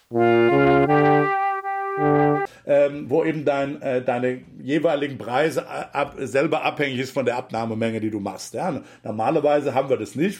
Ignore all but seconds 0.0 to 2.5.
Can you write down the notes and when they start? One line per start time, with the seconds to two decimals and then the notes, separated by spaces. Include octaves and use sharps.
0.13 A#2 F4
0.51 C#3
0.87 D3 G4
1.62 G4
2.00 D3